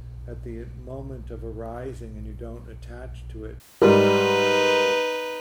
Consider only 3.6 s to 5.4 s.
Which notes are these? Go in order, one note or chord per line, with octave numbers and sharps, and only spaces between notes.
G#2 G3 D#4 A#4 B4